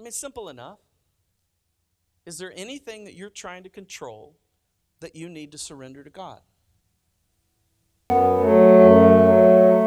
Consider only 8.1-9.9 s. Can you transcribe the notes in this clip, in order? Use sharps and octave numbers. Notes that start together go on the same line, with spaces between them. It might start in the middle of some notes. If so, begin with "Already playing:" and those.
Already playing: F#2 B3
F#3 A3
F#2
F#3